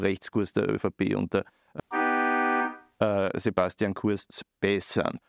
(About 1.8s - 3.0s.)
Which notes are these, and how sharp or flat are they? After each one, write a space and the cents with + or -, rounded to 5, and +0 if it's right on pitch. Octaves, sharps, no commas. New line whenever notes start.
B3 +0 D#4 +0 G4 +0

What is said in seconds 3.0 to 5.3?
Sebastian Kurz bessern.